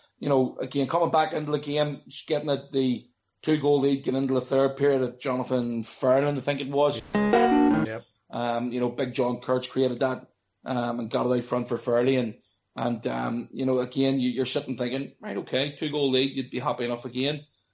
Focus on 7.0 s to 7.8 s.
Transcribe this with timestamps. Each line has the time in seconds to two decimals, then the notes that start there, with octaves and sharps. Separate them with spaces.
7.15 C#2 G#3
7.33 A#3 F#4 A#4 F5 F#5
7.52 D4
7.71 A2 D#3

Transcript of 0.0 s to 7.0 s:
You know, again, coming back into the game, getting at the, two goal lead getting into the third period of Jonathan Ferland, I think it was.